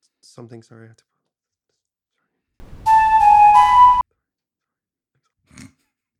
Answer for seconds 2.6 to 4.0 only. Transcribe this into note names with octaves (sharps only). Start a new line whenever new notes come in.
A5
G#5
B5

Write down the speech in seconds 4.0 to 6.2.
put-